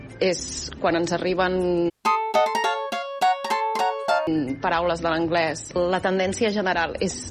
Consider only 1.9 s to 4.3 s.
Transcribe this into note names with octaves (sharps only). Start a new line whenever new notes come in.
A4 C6 D#6
A4 D#5 F#5
C6
A#5
C#5 F5 A5
C#5 F5
C#5 F#5 A#5
A#5
A4 A5 C6
C6
C#5 F#5 A#5
D#4 F5 A5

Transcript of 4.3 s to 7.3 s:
paraules de l'anglès, la tendència general és